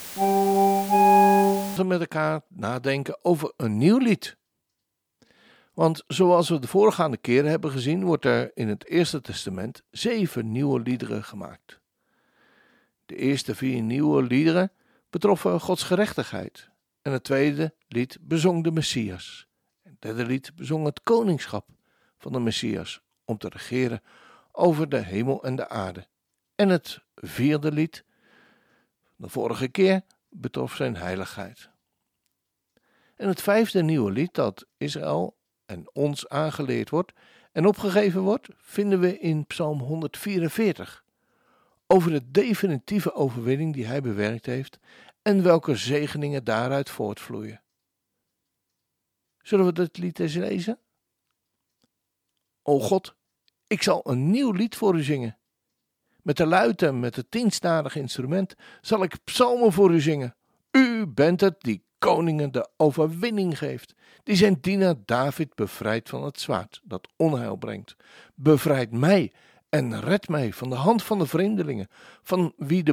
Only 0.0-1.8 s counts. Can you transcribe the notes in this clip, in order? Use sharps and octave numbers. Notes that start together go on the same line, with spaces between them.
G3 G5
G5
G3 G#5